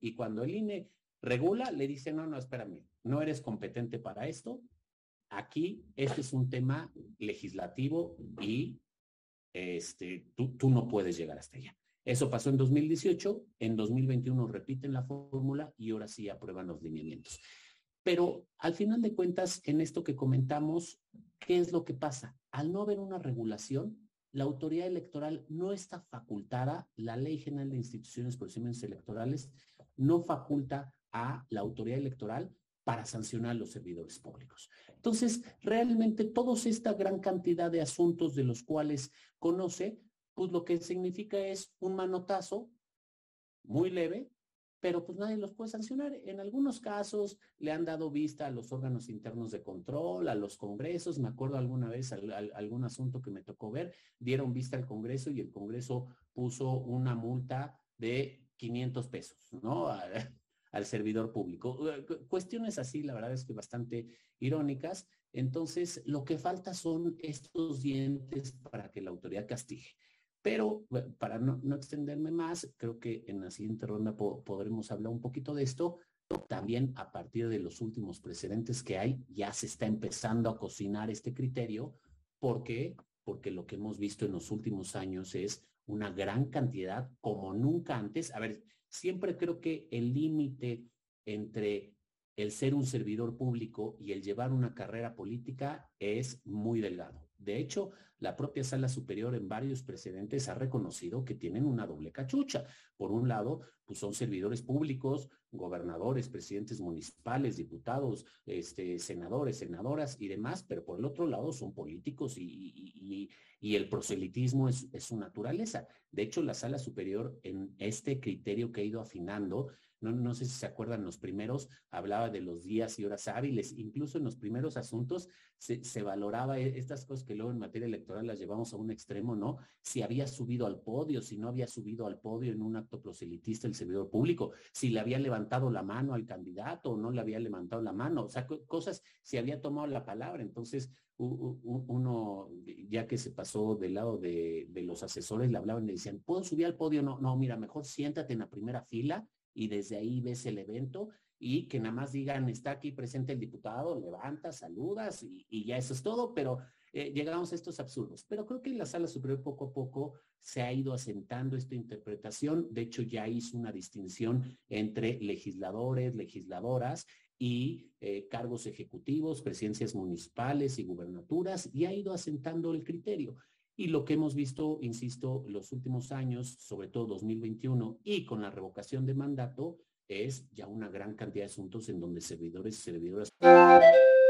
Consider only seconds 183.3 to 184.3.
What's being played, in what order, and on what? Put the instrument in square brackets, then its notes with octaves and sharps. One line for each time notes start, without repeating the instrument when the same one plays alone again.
[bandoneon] F3 C4 F4 C5 [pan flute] G5
[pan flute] A5
G5
E5
C5